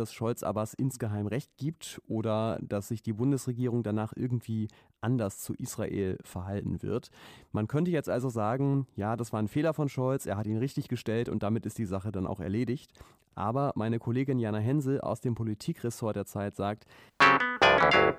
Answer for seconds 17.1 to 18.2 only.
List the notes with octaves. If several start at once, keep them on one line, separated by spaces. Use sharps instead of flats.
C#3 F#3 C4 C#4 G4 A4
B3
C2 G2 F3 D4 D5 G#5
D2 E3 C#4
G1 D2 F#3 E4 F5